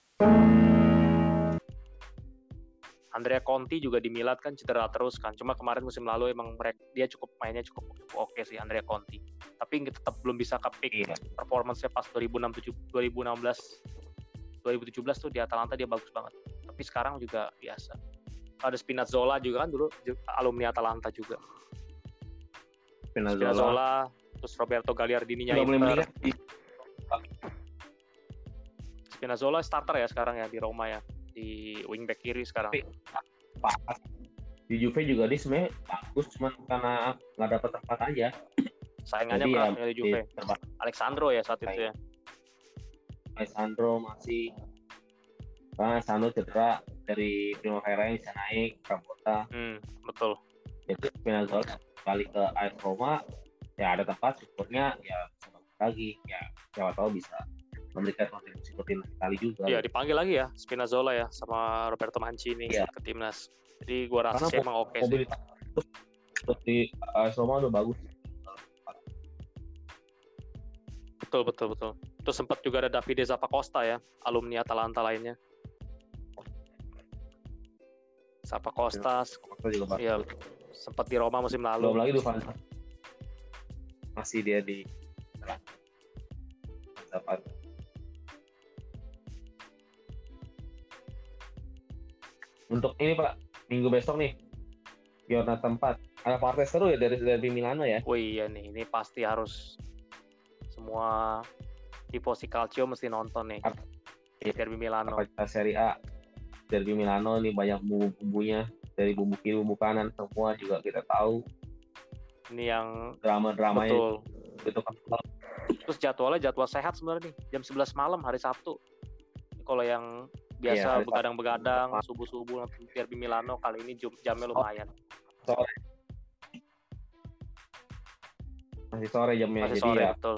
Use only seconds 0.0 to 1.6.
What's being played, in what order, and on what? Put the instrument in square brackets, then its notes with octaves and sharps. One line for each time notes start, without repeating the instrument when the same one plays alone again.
[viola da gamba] E2 [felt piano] G#3 A3